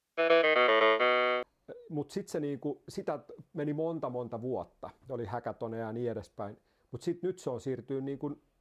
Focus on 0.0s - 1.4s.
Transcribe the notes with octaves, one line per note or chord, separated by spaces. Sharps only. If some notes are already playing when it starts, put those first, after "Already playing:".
E3
E3
D#3
B2
A2
A2
B2